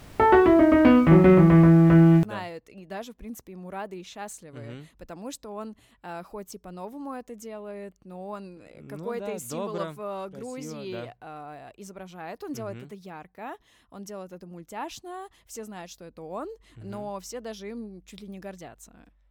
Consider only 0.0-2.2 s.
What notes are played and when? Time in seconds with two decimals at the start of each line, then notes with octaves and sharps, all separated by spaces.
0.20 A4
0.32 F#4
0.46 E4
0.59 D#4
0.72 D#4
0.85 B3
1.07 E3
1.11 F#3
1.24 F#3
1.37 E3
1.50 E3
1.63 E3
1.90 E3